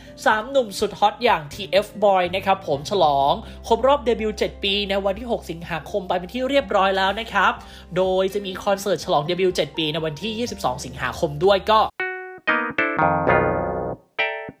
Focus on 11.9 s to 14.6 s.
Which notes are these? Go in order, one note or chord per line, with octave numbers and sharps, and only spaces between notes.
F#4
A#3 B3 D#4 A#4 D#5
D4 E4 A4 C5
F2 D#3
B1 F2 D#3 B3 F4
A4 D5 E5 G5 A#5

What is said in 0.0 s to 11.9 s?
3 หนุ่มสุดฮอตอย่าง TF Boy นะครับผมฉลอง ครบรอบเดบิวต์7ปี ในวันที่ 6 สิงหาคมไปเป็นที่เรียบร้อยแล้วนะครับ โดยจะมีคอนเสิร์ตฉลองเดบิวต์7ปีในวันันที่ 22 สิงหาคมด้วยก็